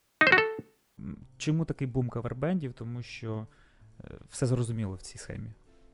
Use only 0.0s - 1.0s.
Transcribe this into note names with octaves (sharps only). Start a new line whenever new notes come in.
D#4
C5
F#4
A4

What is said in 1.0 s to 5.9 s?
чому такий бум кавербендів? Тому що е, все зрозуміло в цій схемі.